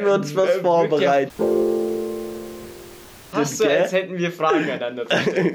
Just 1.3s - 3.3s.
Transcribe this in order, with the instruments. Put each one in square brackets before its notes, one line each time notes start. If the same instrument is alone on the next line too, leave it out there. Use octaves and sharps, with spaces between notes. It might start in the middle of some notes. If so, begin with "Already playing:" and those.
[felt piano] A3 F4 G4 A#4 C5 D5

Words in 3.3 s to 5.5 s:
Ja fast so, gell? als hätten wir Fragen aneinander.